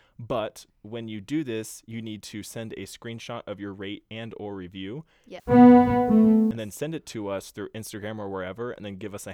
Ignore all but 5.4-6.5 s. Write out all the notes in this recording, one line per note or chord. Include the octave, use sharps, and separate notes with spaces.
B3
A3